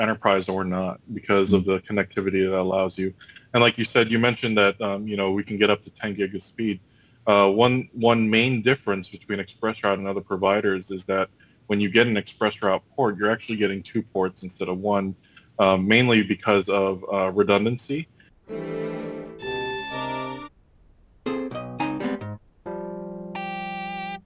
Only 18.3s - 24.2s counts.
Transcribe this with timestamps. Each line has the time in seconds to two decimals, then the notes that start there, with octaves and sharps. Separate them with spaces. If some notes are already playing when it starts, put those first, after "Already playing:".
18.49 D#3 E3 G3 A3 D4 A4 C5
19.42 C#2 B2 G4 A5
19.91 C3 D4 A#4 D#5 D6
21.26 C4 G#4 A4 C5
21.51 B1 D#5
21.80 C#2 C4 D#4 G#5 A#5
22.00 G3 G#3 B3 C4
22.21 G#2
22.66 F3 G3
23.36 G4